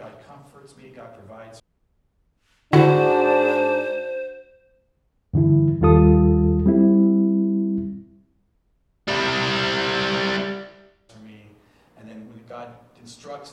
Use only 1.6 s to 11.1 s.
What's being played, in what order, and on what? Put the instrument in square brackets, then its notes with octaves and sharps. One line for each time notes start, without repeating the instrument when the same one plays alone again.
[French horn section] G#2 D4 [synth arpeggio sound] D3 E4 [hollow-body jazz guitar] F#4 [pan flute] C5
[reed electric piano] G2 D3 E3 E4
D#2 D#3 G3 F4 A4 D#6
G3 C4 E4
[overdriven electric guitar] G3 E4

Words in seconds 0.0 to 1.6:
God comforts me, God provides